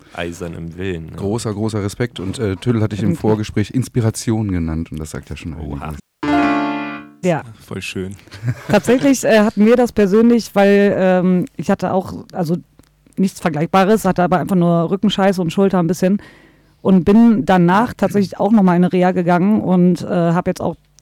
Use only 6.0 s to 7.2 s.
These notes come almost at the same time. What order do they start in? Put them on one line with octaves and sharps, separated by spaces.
D3 D4 F4 C#4 A3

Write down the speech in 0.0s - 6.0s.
eisernem Willen. Ne? Großer, großer Respekt. Und äh, Tüdel hatte ich im Vorgespräch Inspiration genannt und das sagt ja schon einiges.